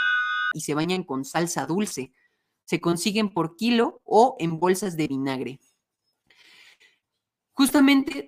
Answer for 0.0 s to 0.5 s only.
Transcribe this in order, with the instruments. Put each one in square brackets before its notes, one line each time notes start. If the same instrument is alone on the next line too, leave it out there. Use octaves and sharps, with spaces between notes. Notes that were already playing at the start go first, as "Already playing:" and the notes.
Already playing: [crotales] D#6 F#6 G6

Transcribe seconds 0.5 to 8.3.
y se bañan con salsa dulce. Se consiguen por kilo o en bolsas de vinagre. Justamente